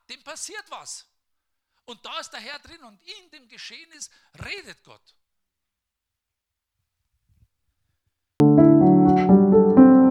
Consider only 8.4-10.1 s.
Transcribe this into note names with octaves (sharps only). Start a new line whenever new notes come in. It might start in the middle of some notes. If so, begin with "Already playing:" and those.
Already playing: D3 A3
E4
F#3
F#4
G3
A4
C4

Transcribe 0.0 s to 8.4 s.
Dem passiert was. Und da ist der Herr drin und in dem Geschehen ist, redet Gott.